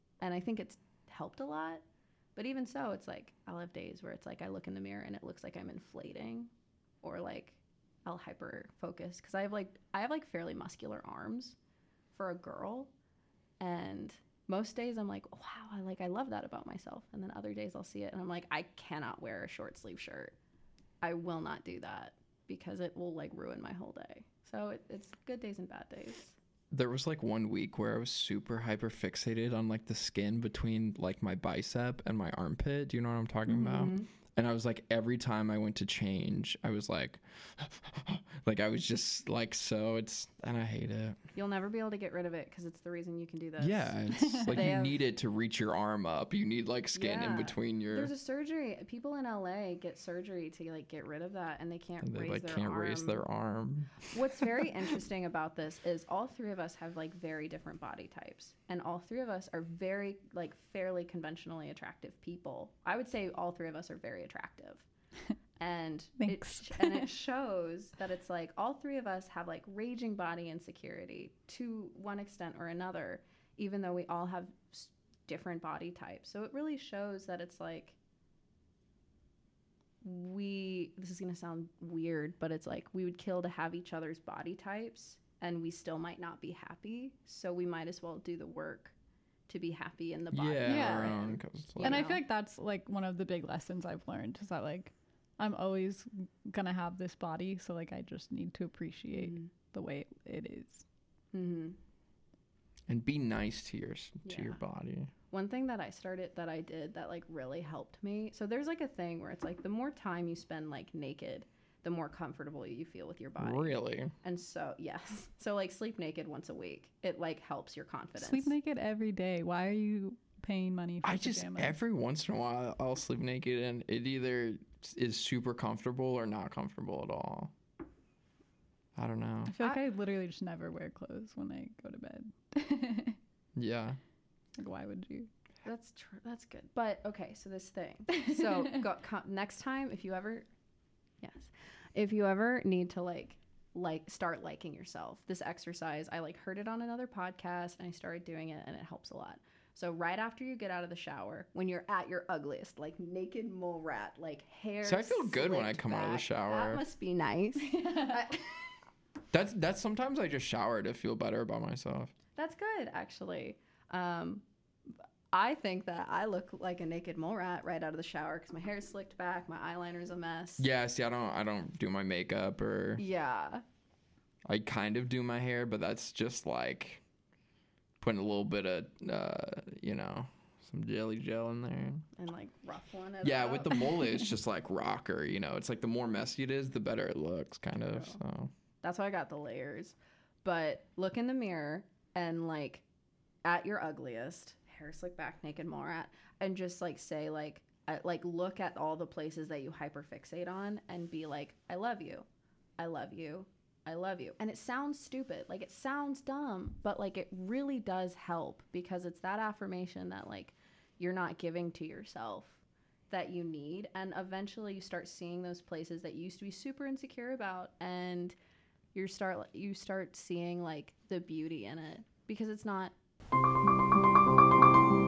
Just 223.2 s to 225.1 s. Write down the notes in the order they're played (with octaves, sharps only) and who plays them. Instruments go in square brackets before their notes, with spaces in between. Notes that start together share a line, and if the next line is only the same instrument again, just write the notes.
[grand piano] C3 C6
D6
C6
G3 D6
C6
G3 D6
C6
D6
C3 C6
D6
C6
C3 D6
C6
G3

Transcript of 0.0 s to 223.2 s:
And I think it's helped a lot. But even so, it's like I'll have days where it's like I look in the mirror and it looks like I'm inflating or like I'll hyper focus cuz I have like I have like fairly muscular arms for a girl and most days I'm like, wow, I like I love that about myself. And then other days I'll see it and I'm like, I cannot wear a short sleeve shirt. I will not do that because it will like ruin my whole day. So it, it's good days and bad days. There was like one week where I was super hyper fixated on like the skin between like my bicep and my armpit. Do you know what I'm talking about? Mm-hmm. And I was like, every time I went to change, I was like, like I was just like, so it's, and I hate it. You'll never be able to get rid of it because it's the reason you can do this. Yeah, it's like you have- need it to reach your arm up. You need like skin in between your. There's a surgery. People in LA get surgery to like get rid of that, and they can't and they raise like their can't arm. raise their arm. What's very interesting about this is all three of us have like very different body types, and all three of us are very like fairly conventionally attractive people. I would say all three of us are very attractive, and Thanks. it and it shows that it's like all three of us have like raging body insecurity to one extent or another, even though we all have different body types. So it really shows that it's like we this is going to sound weird but it's like we would kill to have each other's body types and we still might not be happy so we might as well do the work to be happy in the body Yeah, Yeah. our own, 'cause it's like- and I feel like that's like one of the big lessons I've learned is that like I'm always gonna have this body, so like I just need to appreciate Mm-hmm. the way it is. hmm and be nice to your to your body. one thing that i started that i did that like really helped me so there's like a thing where it's like the more time you spend like naked the more comfortable you feel with your body Really? and so yes so like sleep naked once a week it like helps your confidence Sleep naked every day. Why are you paying money for I just every once in a while I'll sleep naked and it either is super comfortable or not comfortable at all. I don't know. I feel like I, literally just never wear clothes when I go to bed. Yeah. Like why would you? That's true. That's good. But okay, so this thing. So go, co- next time, if you ever, yes, if you ever need to like like start liking yourself, this exercise, I like heard it on another podcast and I started doing it and it helps a lot. So right after you get out of the shower, when you're at your ugliest, like naked mole rat, like hair. So I feel good when I slicked come out of the shower. That must be nice. That's that's sometimes I just shower to feel better about myself. That's good, actually. Um, I think that I look like a naked mole rat right out of the shower because my hair is slicked back, my eyeliner's a mess. Yeah, see I don't I don't do my makeup or Yeah. I kind of do my hair, but that's just like putting a little bit of uh, you know, some jelly gel in there. And like ruffling it. Yeah, up. with the mole, it's just like rocker. You know, it's like the more messy it is, the better it looks, kind of. So That's why I got the layers. But look in the mirror and like at your ugliest, hair slicked back, naked mole rat, and just like say like uh, like look at all the places that you hyperfixate on and be like, I love you, I love you, I love you. And it sounds stupid, like it sounds dumb, but like it really does help because it's that affirmation that like you're not giving to yourself that you need. And eventually you start seeing those places that you used to be super insecure about and you start you start seeing like the beauty in it because it's not